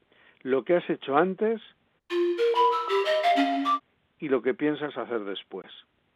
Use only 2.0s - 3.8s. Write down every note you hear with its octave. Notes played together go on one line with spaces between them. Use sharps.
F4
A#4
B5
E6
G4
D#5
F5
C#4
D6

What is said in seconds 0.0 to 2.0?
lo que has hecho antes